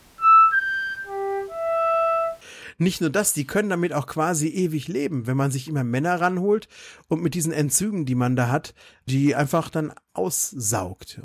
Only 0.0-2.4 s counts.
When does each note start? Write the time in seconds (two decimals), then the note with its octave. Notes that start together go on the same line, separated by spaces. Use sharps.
0.21 E6
0.53 G6
1.07 G4
1.50 E5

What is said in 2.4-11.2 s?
Nicht nur das, die können damit auch quasi ewig leben, wenn man sich immer Männer ranholt und mit diesen Enzymen, die man da hat, die einfach dann aussaugt.